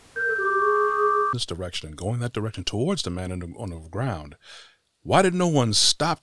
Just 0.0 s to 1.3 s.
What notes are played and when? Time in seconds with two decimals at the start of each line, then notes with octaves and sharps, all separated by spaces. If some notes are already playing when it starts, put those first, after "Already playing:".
0.16 A#4 G6
0.27 A4
0.30 G6
0.38 G4
0.45 D6
0.49 G4
0.59 G#4 C#6
0.74 D6
0.89 D#6
1.03 D6